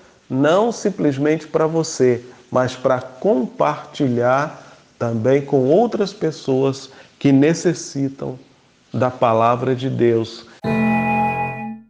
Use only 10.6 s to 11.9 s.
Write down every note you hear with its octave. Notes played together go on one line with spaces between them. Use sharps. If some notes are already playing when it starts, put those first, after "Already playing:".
F1 A3 E5 G#5